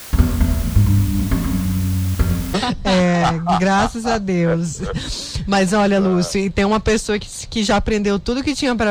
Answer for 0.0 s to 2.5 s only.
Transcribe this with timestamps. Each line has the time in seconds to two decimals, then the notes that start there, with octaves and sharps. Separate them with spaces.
0.13 F2
0.19 E2
0.40 E2
0.65 A2
0.75 G#2
0.86 G2
1.19 F#2
1.31 F2
1.44 F#2
2.19 F2